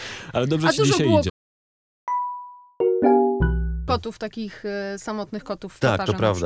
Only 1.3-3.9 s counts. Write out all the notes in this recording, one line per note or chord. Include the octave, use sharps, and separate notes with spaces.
B5
F#4 A#4
B3 D4 G4 F5 G#5
B1 E3 F#6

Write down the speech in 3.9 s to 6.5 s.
kotów, takich e, samotnych kotów w tak, to prawda.